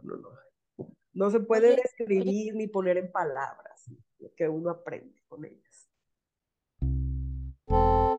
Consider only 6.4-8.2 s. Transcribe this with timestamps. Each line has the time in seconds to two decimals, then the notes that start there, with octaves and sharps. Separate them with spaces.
6.82 C2
7.70 E1 C4 A4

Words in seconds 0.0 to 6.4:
no, no. No se puede oye, describir ni poner en palabras lo que uno aprende con ellas.